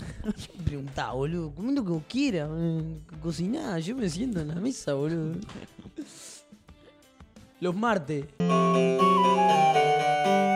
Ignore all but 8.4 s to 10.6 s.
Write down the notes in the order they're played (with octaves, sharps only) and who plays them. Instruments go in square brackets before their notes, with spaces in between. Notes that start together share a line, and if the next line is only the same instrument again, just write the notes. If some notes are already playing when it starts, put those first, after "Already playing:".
Already playing: [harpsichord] F2
[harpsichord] C3 [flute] C#6
[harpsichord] C3
[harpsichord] F#3 [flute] C#6
[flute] B5
[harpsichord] C3
[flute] G#5
[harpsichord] D#3
[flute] G5
[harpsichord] D3 [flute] F#5
[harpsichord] D3
G3